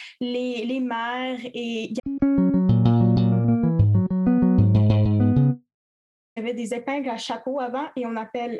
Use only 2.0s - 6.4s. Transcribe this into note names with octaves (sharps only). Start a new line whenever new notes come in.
C#4
C#4
F#3
F#3
A#2
A#2
F#3
A#2
A#3
A#3
E3
G#2
F#3
F#3
B3
F#3
G#2
G#2
G#2
G#2
B3
C#3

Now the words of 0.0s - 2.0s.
les, les maires et il y